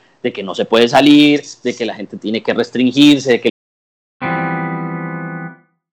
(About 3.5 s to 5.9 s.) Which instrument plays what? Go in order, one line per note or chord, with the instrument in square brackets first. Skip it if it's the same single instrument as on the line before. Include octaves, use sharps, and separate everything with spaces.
[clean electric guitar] E3 F3 G3 B3 C4